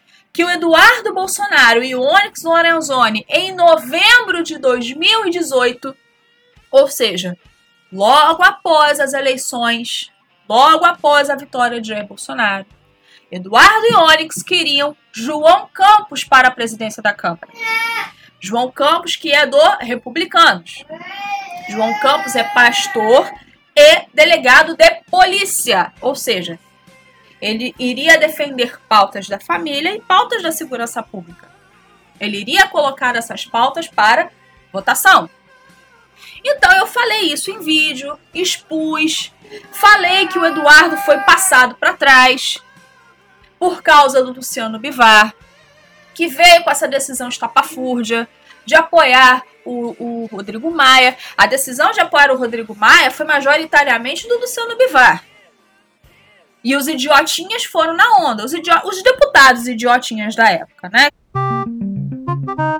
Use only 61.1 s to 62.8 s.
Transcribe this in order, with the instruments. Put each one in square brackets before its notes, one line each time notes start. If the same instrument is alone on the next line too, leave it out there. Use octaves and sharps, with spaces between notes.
[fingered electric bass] C3 [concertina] G4
[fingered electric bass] A#3
A#3
G3
C#3
C4
[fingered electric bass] C#3 [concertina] F4
[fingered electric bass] C4 [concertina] G4
[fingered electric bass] C#3 [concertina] D#4